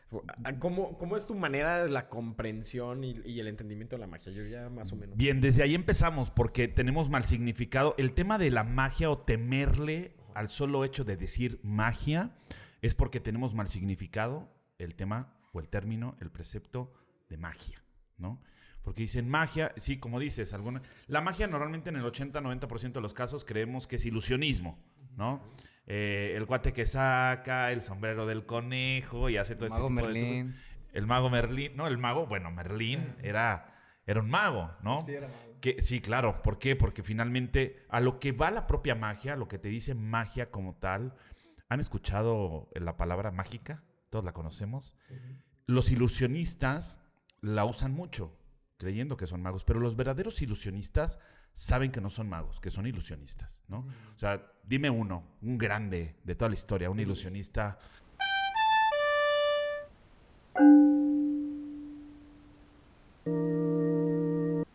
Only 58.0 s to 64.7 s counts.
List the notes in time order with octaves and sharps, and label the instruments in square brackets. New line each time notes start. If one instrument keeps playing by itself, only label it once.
[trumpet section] G5
A5
D5
[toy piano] D4 C5 F#5
[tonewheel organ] E3 D4 A#4